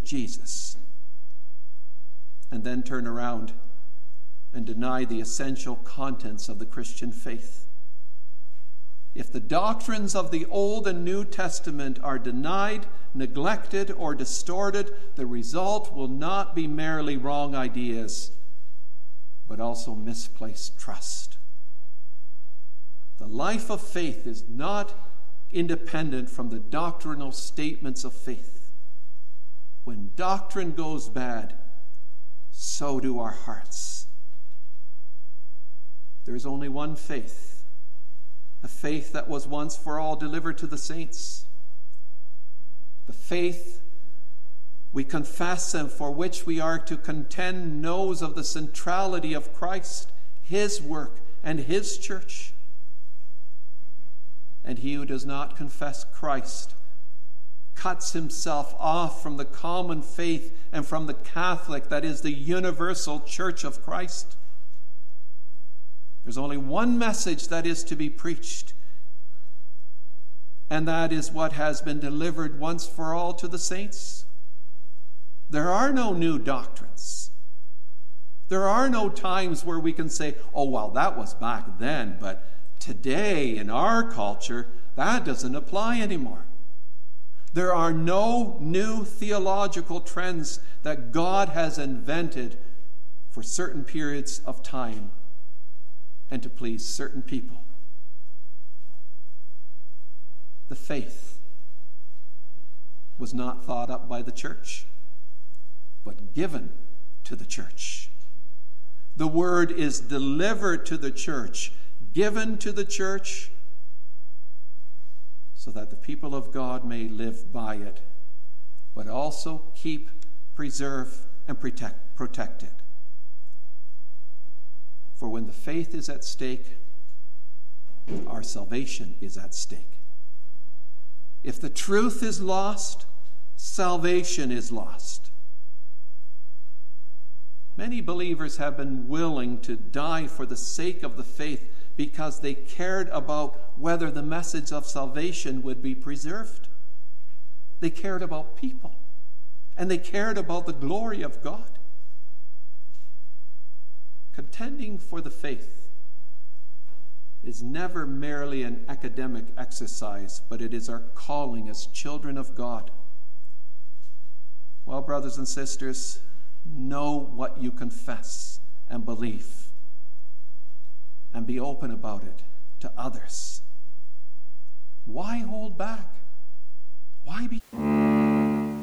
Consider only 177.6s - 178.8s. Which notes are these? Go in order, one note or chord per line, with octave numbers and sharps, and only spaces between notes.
D2